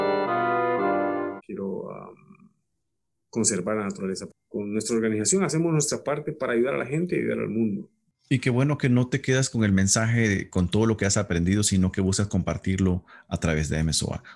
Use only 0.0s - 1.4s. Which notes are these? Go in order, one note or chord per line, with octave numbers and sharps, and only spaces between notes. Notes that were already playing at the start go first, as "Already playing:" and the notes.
Already playing: G#2 D#3 G3 D4
B2 B3 F4
G2 D#3 G3 D4 F4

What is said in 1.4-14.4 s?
Quiero conservar la naturaleza. Con nuestra organización hacemos nuestra parte para ayudar a la gente y ayudar al mundo. Y qué bueno que no te quedas con el mensaje, con todo lo que has aprendido, sino que buscas compartirlo a través de MSOA.